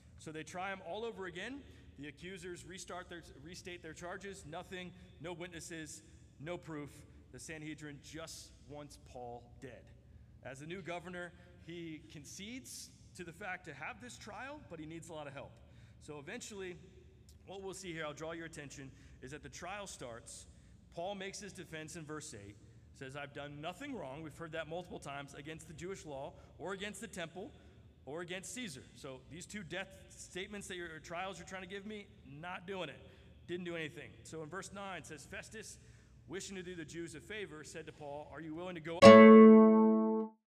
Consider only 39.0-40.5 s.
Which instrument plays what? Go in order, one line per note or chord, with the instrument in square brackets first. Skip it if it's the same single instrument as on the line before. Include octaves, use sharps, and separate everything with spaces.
[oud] A3 E4 C#5